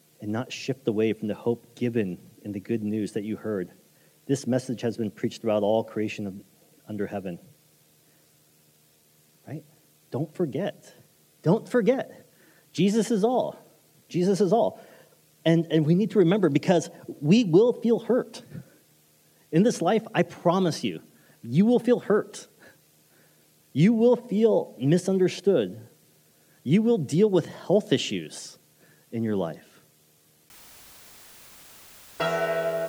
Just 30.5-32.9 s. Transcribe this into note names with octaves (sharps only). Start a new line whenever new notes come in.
E2 A#4 E5